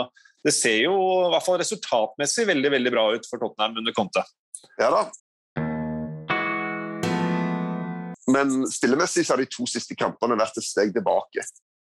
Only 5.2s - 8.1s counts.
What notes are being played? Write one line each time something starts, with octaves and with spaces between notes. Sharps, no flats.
D#2
E3 G#3 F#4
F3 A3 B3